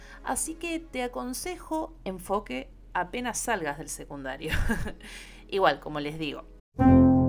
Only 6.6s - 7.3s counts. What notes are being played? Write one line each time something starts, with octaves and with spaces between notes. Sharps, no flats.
F1 F2 C3 C4